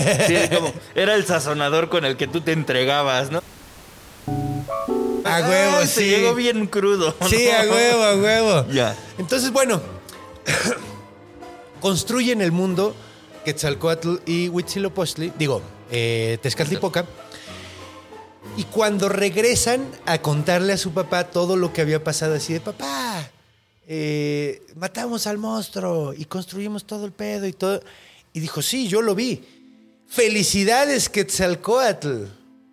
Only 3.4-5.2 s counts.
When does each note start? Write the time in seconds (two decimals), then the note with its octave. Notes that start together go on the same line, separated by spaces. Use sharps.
4.28 G1 A2 C#3 D4 F#5
4.68 C#5 E5 C#6 D6
4.88 B3 C#4 F#4 G4 A4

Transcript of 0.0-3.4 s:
Sí, es como, era el sazonador con el que tú te entregabas, ¿no?